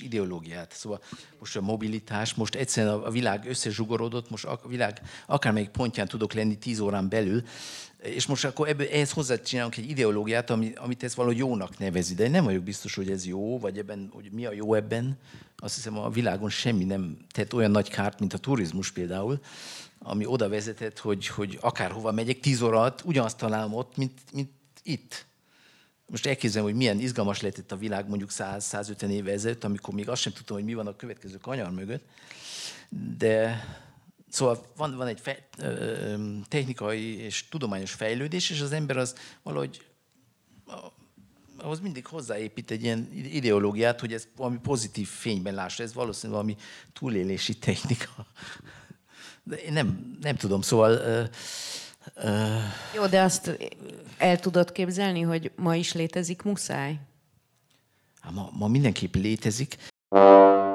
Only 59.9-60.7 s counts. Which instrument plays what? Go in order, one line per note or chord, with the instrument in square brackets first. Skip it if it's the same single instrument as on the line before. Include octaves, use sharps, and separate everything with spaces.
[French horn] G2